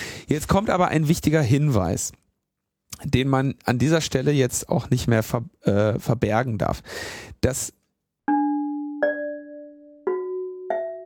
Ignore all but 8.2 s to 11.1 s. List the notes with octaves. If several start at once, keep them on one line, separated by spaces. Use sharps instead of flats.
D4
D5
F#4
E5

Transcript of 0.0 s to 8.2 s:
Jetzt kommt aber ein wichtiger Hinweis den man an dieser Stelle jetzt auch nicht mehr ver, äh, verbergen darf. Das